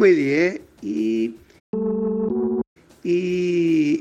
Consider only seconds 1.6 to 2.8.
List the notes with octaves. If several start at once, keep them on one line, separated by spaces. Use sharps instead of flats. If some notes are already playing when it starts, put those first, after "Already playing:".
G3 A3 A4
A3 A#3 F#4